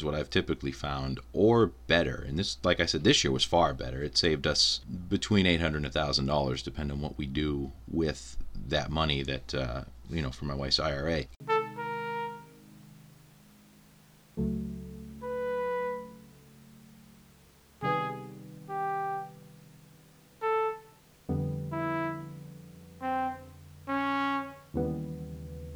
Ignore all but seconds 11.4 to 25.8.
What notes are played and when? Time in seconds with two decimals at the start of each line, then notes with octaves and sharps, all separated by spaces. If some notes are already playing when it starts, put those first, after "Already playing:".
Already playing: C3 D#3 G#3
11.48 A4
11.78 A#4
14.37 C#2 C#3 F#3 A3
15.23 B4
17.82 C3 D#3 G3 B3 G#4
18.69 G4
20.42 A4
21.29 F2 D3 G3 B3
21.72 E4
23.02 C4
23.88 C#4
24.74 D#2 C#3 E3 G3 B3